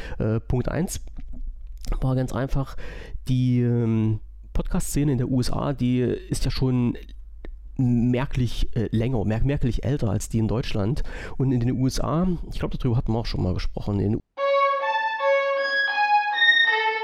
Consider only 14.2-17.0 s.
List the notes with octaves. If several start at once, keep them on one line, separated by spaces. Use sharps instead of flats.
C#5
A5
C#5
G#6
G#5
A#6
A4